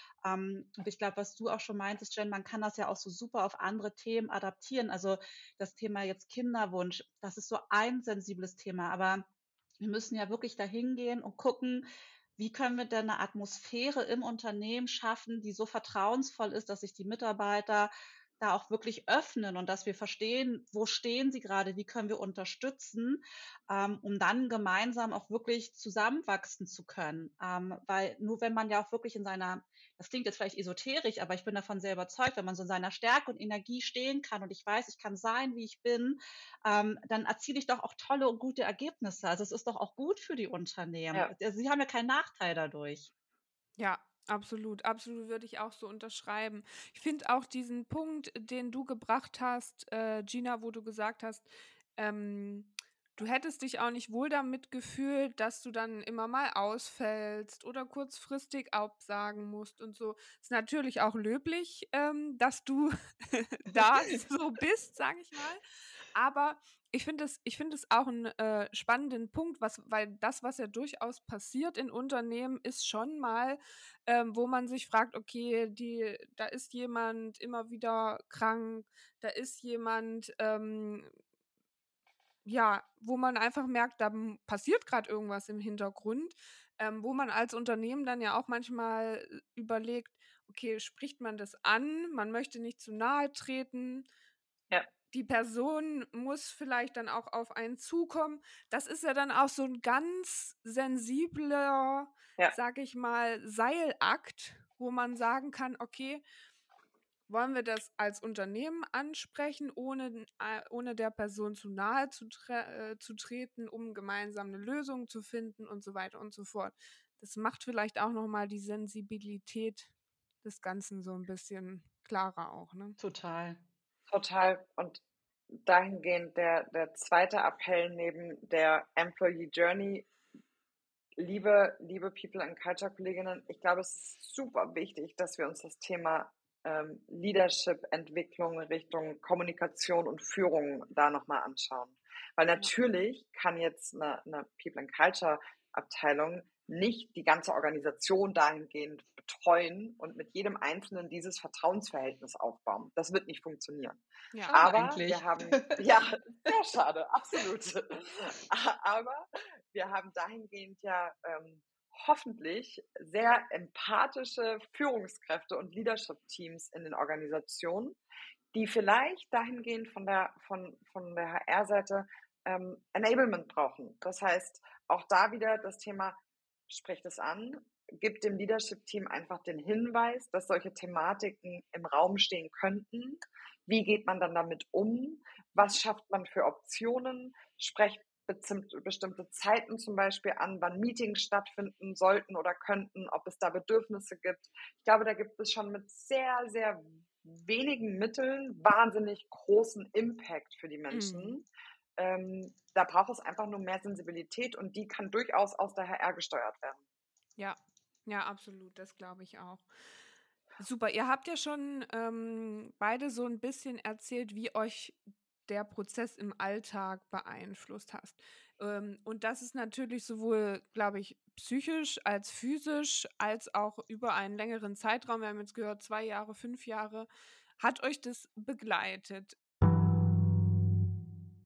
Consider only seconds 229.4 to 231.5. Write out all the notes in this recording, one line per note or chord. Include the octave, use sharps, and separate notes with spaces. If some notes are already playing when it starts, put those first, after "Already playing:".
G2 E3 F#3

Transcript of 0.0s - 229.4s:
Ähm, und ich glaube, was du auch schon meintest, Jen, man kann das ja auch so super auf andere Themen adaptieren. Also das Thema jetzt Kinderwunsch, das ist so ein sensibles Thema, aber wir müssen ja wirklich dahin gehen und gucken, wie können wir denn eine Atmosphäre im Unternehmen schaffen, die so vertrauensvoll ist, dass sich die Mitarbeiter da auch wirklich öffnen und dass wir verstehen, wo stehen sie gerade, wie können wir unterstützen, ähm, um dann gemeinsam auch wirklich zusammenwachsen zu können. Ähm, weil nur wenn man ja auch wirklich in seiner, das klingt jetzt vielleicht esoterisch, aber ich bin davon sehr überzeugt, wenn man so in seiner Stärke und Energie stehen kann und ich weiß, ich kann sein, wie ich bin, ähm, dann erziele ich doch auch tolle und gute Ergebnisse. Also es ist doch auch gut für die Unternehmen. Ja. Also sie haben ja keinen Nachteil dadurch. Ja, Absolut, absolut würde ich auch so unterschreiben. Ich finde auch diesen Punkt, den du gebracht hast, äh, Gina, wo du gesagt hast, ähm, du hättest dich auch nicht wohl damit gefühlt, dass du dann immer mal ausfällst oder kurzfristig absagen musst und so. Ist natürlich auch löblich, ähm, dass du da so bist, sage ich mal. Aber ich finde es, es auch einen äh, spannenden Punkt, was, weil das, was ja durchaus passiert in Unternehmen, ist schon mal, ähm, wo man sich fragt, okay, die, da ist jemand immer wieder krank, da ist jemand, ähm, ja, wo man einfach merkt, da passiert gerade irgendwas im Hintergrund, ähm, wo man als Unternehmen dann ja auch manchmal äh, überlegt, okay, spricht man das an, man möchte nicht zu nahe treten. Die Person muss vielleicht dann auch auf einen zukommen. Das ist ja dann auch so ein ganz sensibler, ja. sag ich mal, Seilakt, wo man sagen kann, okay, wollen wir das als Unternehmen ansprechen, ohne, äh, ohne der Person zu nahe zu, tre äh, zu treten, um gemeinsam eine Lösung zu finden und so weiter und so fort. Das macht vielleicht auch nochmal die Sensibilität des Ganzen so ein bisschen klarer auch. Ne? Total. Total. Und dahingehend der, der zweite Appell neben der Employee Journey. Liebe, liebe People and Culture Kolleginnen, ich glaube, es ist super wichtig, dass wir uns das Thema ähm, Leadership, Entwicklung Richtung Kommunikation und Führung da nochmal anschauen. Weil natürlich kann jetzt eine, eine People and Culture Abteilung nicht die ganze Organisation dahingehend betreuen und mit jedem Einzelnen dieses Vertrauensverhältnis aufbauen. Das wird nicht funktionieren. Ja, aber eigentlich. wir haben, ja, sehr schade, absolut. aber wir haben dahingehend ja ähm, hoffentlich sehr empathische Führungskräfte und Leadership-Teams in den Organisationen, die vielleicht dahingehend von der, von, von der HR-Seite ähm, Enablement brauchen. Das heißt, auch da wieder das Thema sprecht es an, gibt dem Leadership-Team einfach den Hinweis, dass solche Thematiken im Raum stehen könnten. Wie geht man dann damit um? Was schafft man für Optionen? Sprecht bestimmte Zeiten zum Beispiel an, wann Meetings stattfinden sollten oder könnten, ob es da Bedürfnisse gibt. Ich glaube, da gibt es schon mit sehr, sehr wenigen Mitteln wahnsinnig großen Impact für die Menschen. Mhm. Ähm, da braucht es einfach nur mehr Sensibilität und die kann durchaus aus der HR gesteuert werden. Ja, ja, absolut, das glaube ich auch. Super, ihr habt ja schon ähm, beide so ein bisschen erzählt, wie euch der Prozess im Alltag beeinflusst hast. Ähm, und das ist natürlich sowohl, glaube ich, psychisch als physisch, als auch über einen längeren Zeitraum. Wir haben jetzt gehört, zwei Jahre, fünf Jahre hat euch das begleitet?